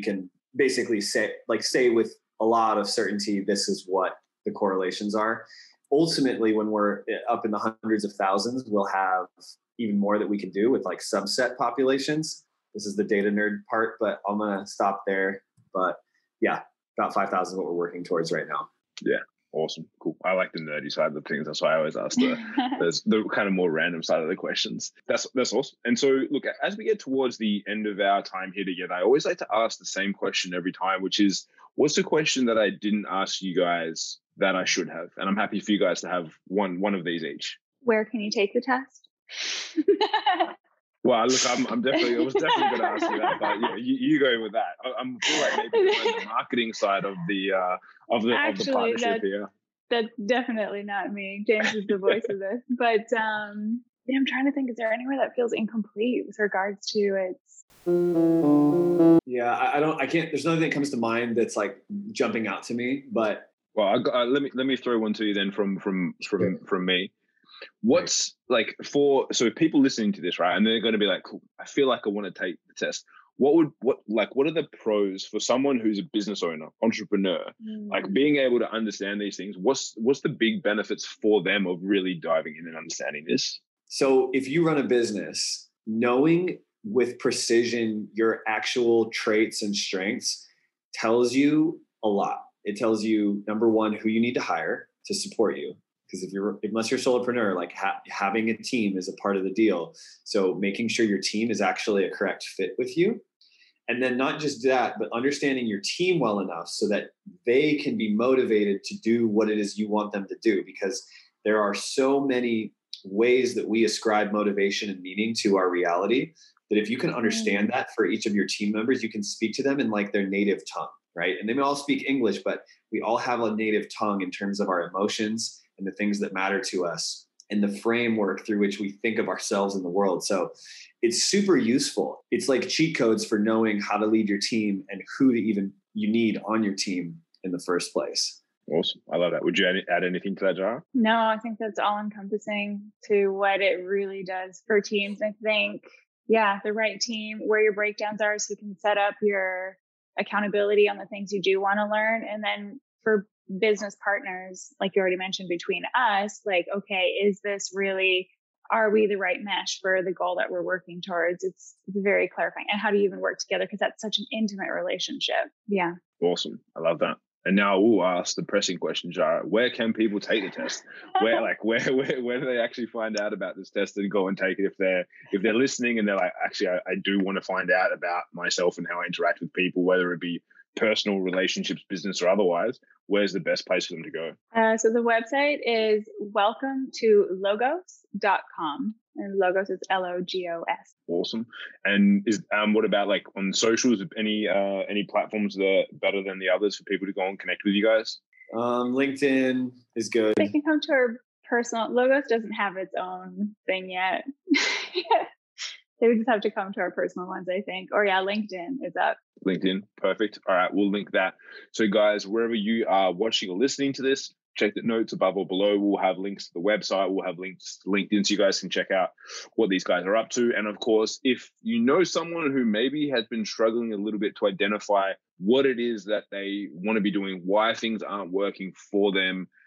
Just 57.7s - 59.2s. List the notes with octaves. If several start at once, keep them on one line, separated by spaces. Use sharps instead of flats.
F3
E3
D3
F3
E3